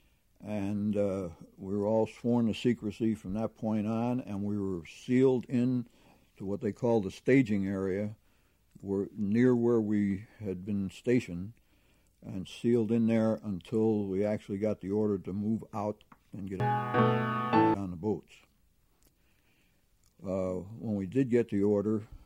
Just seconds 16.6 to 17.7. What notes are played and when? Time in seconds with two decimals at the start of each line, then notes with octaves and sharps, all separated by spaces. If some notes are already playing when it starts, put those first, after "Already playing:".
Already playing: B2 G#3 G#5
16.94 B2 A3
17.53 A2 E3 A3 A5